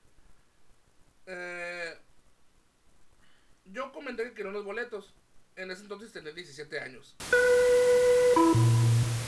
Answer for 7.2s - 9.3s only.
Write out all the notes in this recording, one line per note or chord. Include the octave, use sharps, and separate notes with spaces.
B4
E4
A#2